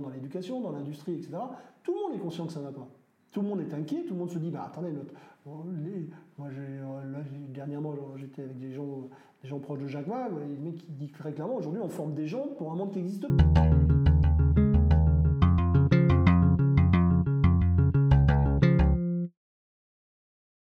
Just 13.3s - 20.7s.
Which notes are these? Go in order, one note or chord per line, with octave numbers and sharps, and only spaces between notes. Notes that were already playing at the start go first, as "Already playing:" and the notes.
Already playing: C#3 F3
D#2
D#2
C#3
C#3
D#2
D#2
C#3
C#3 G#3
D#2
D#2
C#3
C#3
F2
F2
C#3
C#3 F3
F2
F2
C#3
C#3
F2
F2
C#3
C#3
F2
F2
C#3
C#3
C#2
C#2
C#3
C#3 F3
C#2